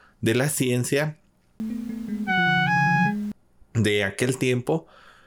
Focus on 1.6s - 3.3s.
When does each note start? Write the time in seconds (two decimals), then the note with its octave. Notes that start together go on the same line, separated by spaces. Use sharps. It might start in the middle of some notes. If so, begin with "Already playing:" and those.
Already playing: A3
1.70 B3
1.89 A3
2.08 G#3
2.28 F#3 F#5
2.37 F3
2.47 D3
2.57 D3
2.66 C#3 G#5
2.77 D3
2.86 F3
2.96 F#3
3.05 G#3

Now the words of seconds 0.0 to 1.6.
de la ciencia